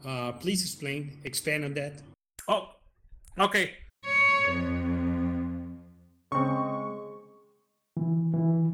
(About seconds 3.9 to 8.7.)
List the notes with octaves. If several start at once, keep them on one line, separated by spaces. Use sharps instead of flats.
C#5
F2
C#3 G#3 C4 C#6
E3
E3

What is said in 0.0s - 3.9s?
Uh, please explain. Expand on that. Oh, okay.